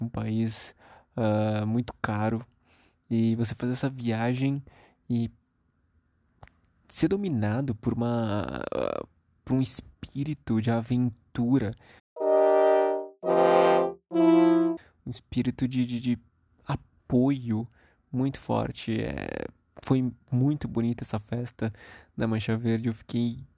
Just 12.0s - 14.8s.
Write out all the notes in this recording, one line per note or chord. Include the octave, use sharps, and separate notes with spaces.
D4 G4 A#4 D#5
D2 F3 C4 G4 B4 D#5
F3 E4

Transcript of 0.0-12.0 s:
um país uh, muito caro, e você fazer essa viagem e ser dominado por uma por um espírito de aventura,